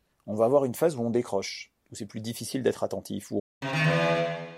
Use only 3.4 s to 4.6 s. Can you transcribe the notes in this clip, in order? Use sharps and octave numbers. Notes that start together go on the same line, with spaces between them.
C3
D#3
E2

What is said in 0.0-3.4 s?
on va avoir une phase où on décroche, où c'est plus difficile d'être attentif, où